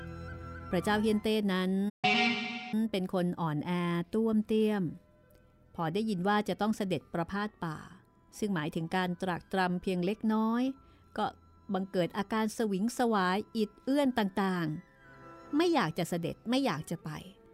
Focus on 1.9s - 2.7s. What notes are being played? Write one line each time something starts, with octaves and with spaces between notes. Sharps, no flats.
G#3 F#5
A#3